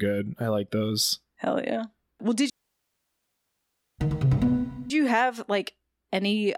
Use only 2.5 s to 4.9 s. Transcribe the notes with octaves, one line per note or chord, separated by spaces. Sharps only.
D#3
D#3
C3
G2
B3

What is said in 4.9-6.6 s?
you have like any